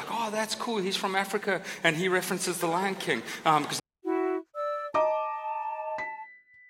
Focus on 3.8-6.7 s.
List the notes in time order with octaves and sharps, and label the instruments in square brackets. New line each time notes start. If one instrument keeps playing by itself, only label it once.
[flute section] E4 F#4
D5 E6
[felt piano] D#5 A#5 D6 [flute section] A5
[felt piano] B6